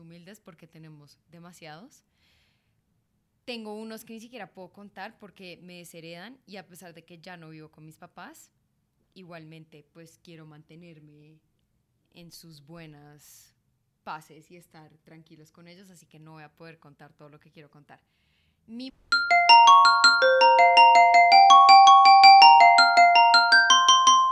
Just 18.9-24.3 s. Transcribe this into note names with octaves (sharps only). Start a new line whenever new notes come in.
F6
F5
A#5
C#6
F6
F6
C5
A#5
F5
A#5
F5
F5
G5
C#6
G5
C#6
G5
G5
A#5
F5
F6
F5
A#5
F6
G6
C6
C6
C6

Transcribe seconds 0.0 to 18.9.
humildes porque tenemos demasiados. Tengo unos que ni siquiera puedo contar porque me desheredan y a pesar de que ya no vivo con mis papás, igualmente pues quiero mantenerme en sus buenas pases y estar tranquilos con ellos, así que no voy a poder contar todo lo que quiero contar. Mi